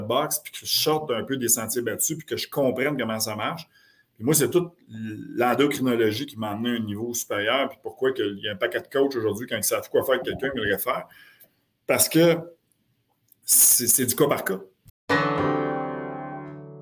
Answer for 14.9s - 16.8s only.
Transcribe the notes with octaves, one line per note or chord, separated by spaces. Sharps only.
D3 E3 F#3 C#4 B4 A5 A#6
D2 G3 C4 G5